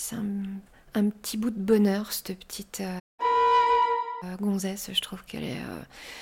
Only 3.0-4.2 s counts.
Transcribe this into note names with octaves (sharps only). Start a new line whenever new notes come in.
A#4 B5